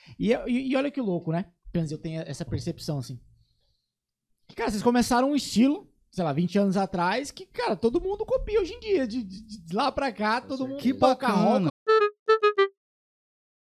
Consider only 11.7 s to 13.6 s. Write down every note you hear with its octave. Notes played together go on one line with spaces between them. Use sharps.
A4
G#4
A4
G#4
G4